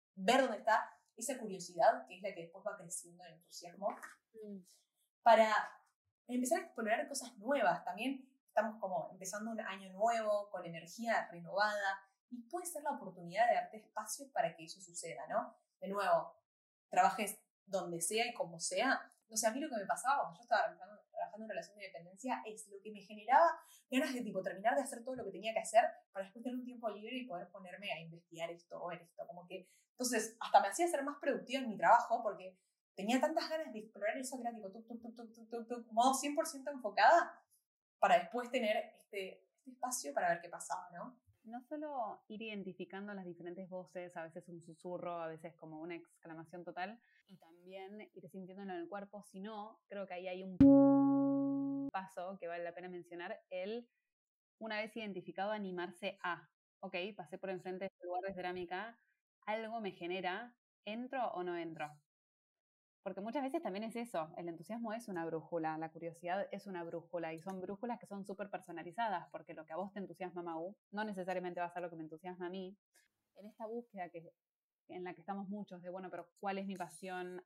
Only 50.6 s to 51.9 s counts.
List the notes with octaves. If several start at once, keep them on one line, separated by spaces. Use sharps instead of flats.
C#4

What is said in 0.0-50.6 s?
ver dónde está esa curiosidad, que es la que después va creciendo el entusiasmo, mm. para empezar a explorar cosas nuevas. También estamos como empezando un año nuevo, con energía renovada, y puede ser la oportunidad de darte espacio para que eso suceda, ¿no? De nuevo, trabajes donde sea y como sea, no sé, a mí lo que me pasaba cuando yo estaba trabajando, en relación de dependencia es lo que me generaba ganas de tipo terminar de hacer todo lo que tenía que hacer para después tener un tiempo libre y poder ponerme a investigar esto o esto. Como que, entonces, hasta me hacía ser más productiva en mi trabajo porque tenía tantas ganas de explorar eso que era tipo, tuk, tuk, tuk, modo 100% enfocada para después tener este, este espacio para ver qué pasaba, ¿no? No solo ir identificando las diferentes voces, a veces un susurro, a veces como una exclamación total, y también ir sintiéndolo en el cuerpo, sino creo que ahí hay un